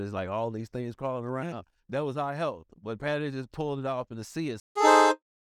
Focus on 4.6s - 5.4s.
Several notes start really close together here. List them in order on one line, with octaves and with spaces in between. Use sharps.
G#4 A4 D#4 C5